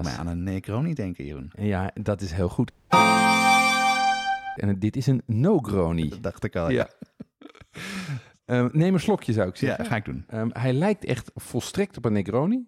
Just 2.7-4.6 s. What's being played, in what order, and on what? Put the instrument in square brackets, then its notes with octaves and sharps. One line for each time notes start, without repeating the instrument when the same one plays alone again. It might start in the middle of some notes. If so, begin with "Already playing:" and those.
[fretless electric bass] A2 F3 [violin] C4 D6 [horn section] G5 [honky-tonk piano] A#5 D#6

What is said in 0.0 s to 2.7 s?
Mij aan een Negroni denken, Jeroen. Ja, dat is heel goed.